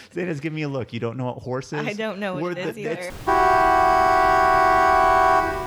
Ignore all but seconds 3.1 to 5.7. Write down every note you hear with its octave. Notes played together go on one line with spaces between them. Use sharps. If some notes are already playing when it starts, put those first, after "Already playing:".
E4 F#4 G4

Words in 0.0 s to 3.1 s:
Zaina's giving me a look. You don't know what horse is? I don't know what Where it is the- It's, either.